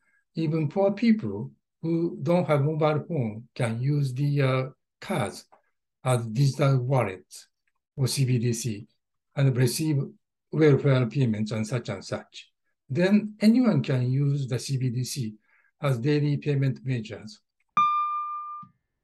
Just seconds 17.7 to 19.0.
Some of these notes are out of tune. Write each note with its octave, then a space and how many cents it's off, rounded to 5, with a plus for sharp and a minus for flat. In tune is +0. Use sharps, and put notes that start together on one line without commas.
D6 +35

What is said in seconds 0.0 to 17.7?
Even poor people who don't have mobile phone can use the uh, cards as digital wallets or CBDC and receive welfare payments and such and such. Then anyone can use the CBDC as daily payment measures.